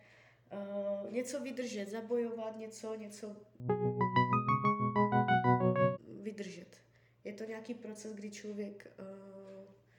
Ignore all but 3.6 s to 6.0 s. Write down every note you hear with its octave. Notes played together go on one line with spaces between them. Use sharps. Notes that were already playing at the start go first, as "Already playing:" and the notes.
Already playing: B2
F#3 G#4
B2
F#3 B5
B2 B5
G#3 D#6
C#3 C#6
G#3 C#6
B2
G#3 B5
B2 F#5
F#3 F#5
B2 B5
F#3 C#5
C#3 C#5